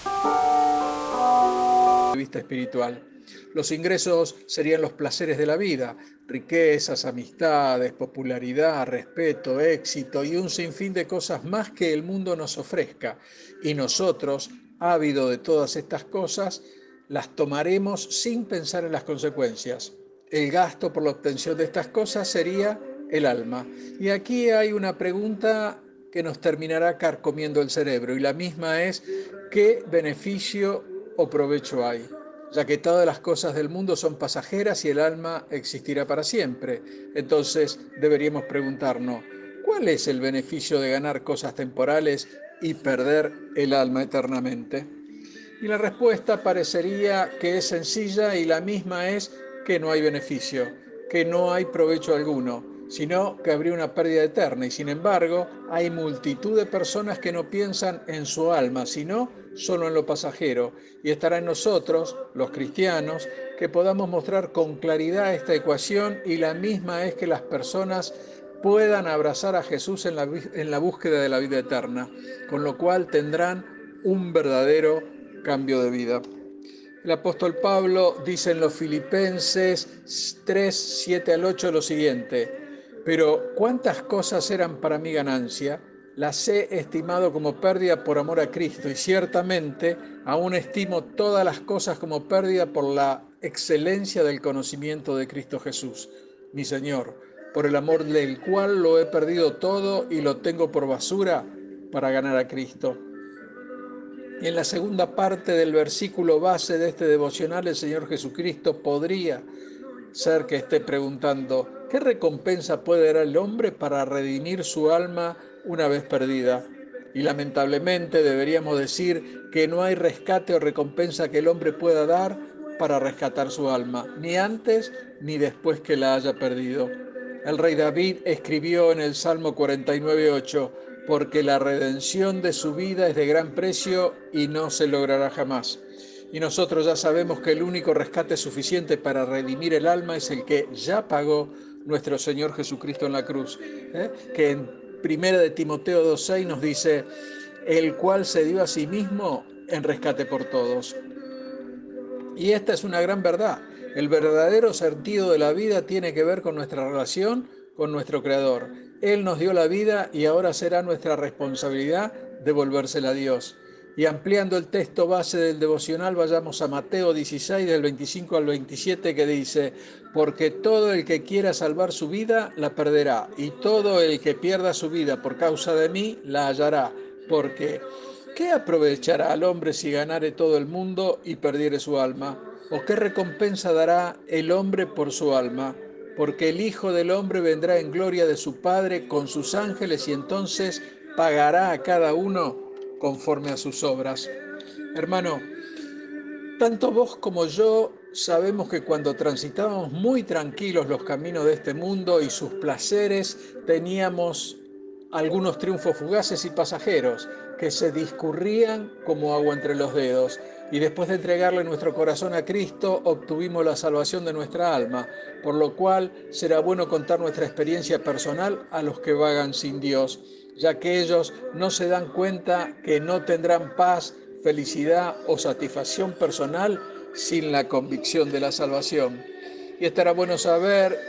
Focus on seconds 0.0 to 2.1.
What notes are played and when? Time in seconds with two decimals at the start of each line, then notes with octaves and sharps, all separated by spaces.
0.06 G4
0.23 D4 A4 A#4 F#5
0.80 C5 D5
1.11 B3 G#4
1.41 F#4
1.86 D5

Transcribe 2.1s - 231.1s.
vista espiritual. Los ingresos serían los placeres de la vida, riquezas, amistades, popularidad, respeto, éxito y un sinfín de cosas más que el mundo nos ofrezca. Y nosotros, ávido de todas estas cosas, las tomaremos sin pensar en las consecuencias el gasto por la obtención de estas cosas sería el alma. Y aquí hay una pregunta que nos terminará carcomiendo el cerebro y la misma es ¿qué beneficio o provecho hay? Ya que todas las cosas del mundo son pasajeras y el alma existirá para siempre. Entonces deberíamos preguntarnos, ¿cuál es el beneficio de ganar cosas temporales y perder el alma eternamente? Y la respuesta parecería que es sencilla y la misma es que no hay beneficio, que no hay provecho alguno, sino que habría una pérdida eterna. Y sin embargo, hay multitud de personas que no piensan en su alma, sino solo en lo pasajero. Y estará en nosotros, los cristianos, que podamos mostrar con claridad esta ecuación y la misma es que las personas puedan abrazar a Jesús en la, en la búsqueda de la vida eterna, con lo cual tendrán un verdadero cambio de vida. El apóstol Pablo dice en los Filipenses 3, 7 al 8 lo siguiente, pero cuántas cosas eran para mi ganancia, las he estimado como pérdida por amor a Cristo y ciertamente aún estimo todas las cosas como pérdida por la excelencia del conocimiento de Cristo Jesús, mi Señor, por el amor del cual lo he perdido todo y lo tengo por basura para ganar a Cristo y en la segunda parte del versículo base de este devocional, el Señor Jesucristo podría ser que esté preguntando, ¿qué recompensa puede dar el hombre para redimir su alma una vez perdida? Y lamentablemente deberíamos decir que no hay rescate o recompensa que el hombre pueda dar para rescatar su alma, ni antes ni después que la haya perdido. El rey David escribió en el Salmo 49.8, porque la redención de su vida es de gran precio y no se logrará jamás. Y nosotros ya sabemos que el único rescate suficiente para redimir el alma es el que ya pagó nuestro Señor Jesucristo en la cruz, ¿eh? que en primera de Timoteo 2.6 nos dice, el cual se dio a sí mismo en rescate por todos. Y esta es una gran verdad. El verdadero sentido de la vida tiene que ver con nuestra relación con nuestro Creador. Él nos dio la vida y ahora será nuestra responsabilidad devolvérsela a Dios. Y ampliando el texto base del devocional, vayamos a Mateo 16, del 25 al 27, que dice, porque todo el que quiera salvar su vida, la perderá, y todo el que pierda su vida por causa de mí, la hallará. Porque, ¿qué aprovechará al hombre si ganare todo el mundo y perdiere su alma? ¿O qué recompensa dará el hombre por su alma? Porque el Hijo del Hombre vendrá en gloria de su Padre con sus ángeles y entonces pagará a cada uno conforme a sus obras. Hermano, tanto vos como yo sabemos que cuando transitábamos muy tranquilos los caminos de este mundo y sus placeres, teníamos algunos triunfos fugaces y pasajeros que se discurrían como agua entre los dedos. Y después de entregarle nuestro corazón a Cristo, obtuvimos la salvación de nuestra alma, por lo cual será bueno contar nuestra experiencia personal a los que vagan sin Dios, ya que ellos no se dan cuenta que no tendrán paz, felicidad o satisfacción personal sin la convicción de la salvación. Y estará bueno saber